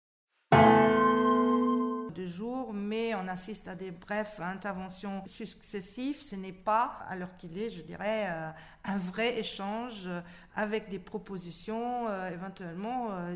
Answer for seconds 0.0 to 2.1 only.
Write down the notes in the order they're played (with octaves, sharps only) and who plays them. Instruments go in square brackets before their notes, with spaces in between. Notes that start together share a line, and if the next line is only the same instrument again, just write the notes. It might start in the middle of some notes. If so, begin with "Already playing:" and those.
[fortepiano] E2 G#5 [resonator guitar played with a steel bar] A3 [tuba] B3 [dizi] C6